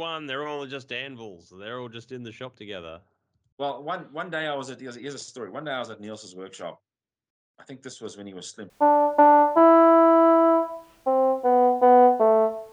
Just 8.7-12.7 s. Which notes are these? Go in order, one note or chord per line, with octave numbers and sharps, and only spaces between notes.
D4
D4
E4
C4
B3
B3
A3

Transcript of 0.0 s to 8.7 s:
one? They're all just anvils. They're all just in the shop together." Well, one one day I was at here's a story. One day I was at Niels's workshop. I think this was when he was still in